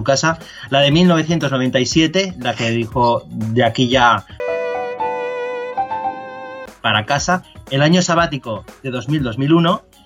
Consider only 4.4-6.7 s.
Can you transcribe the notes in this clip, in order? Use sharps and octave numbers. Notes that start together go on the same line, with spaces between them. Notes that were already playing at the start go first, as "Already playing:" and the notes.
Already playing: B4 D5
E5
F#5
B4 A5
C5 G5
A5
G5